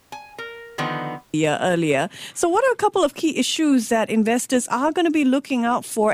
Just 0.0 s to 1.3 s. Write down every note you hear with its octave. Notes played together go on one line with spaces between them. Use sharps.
G#5
A#4
D3 D#3 F3 B3 D#4